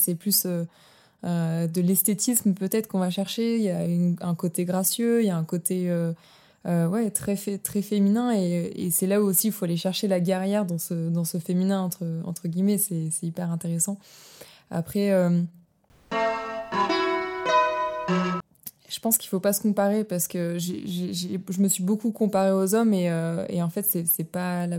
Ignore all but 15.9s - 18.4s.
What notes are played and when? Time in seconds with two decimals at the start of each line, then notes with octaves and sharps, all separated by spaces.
16.11 A3 C4
16.72 A#2 G3
16.89 E4 F#4
17.46 B4 D#5
18.08 F3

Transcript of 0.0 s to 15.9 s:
C'est plus de l'esthétisme peut-être qu'on va chercher. Il y a une, un côté gracieux, il y a un côté euh, ouais, très, très féminin. Et, et c'est là où aussi il faut aller chercher la guerrière dans ce, dans ce féminin, entre, entre guillemets. C'est hyper intéressant. Après, euh,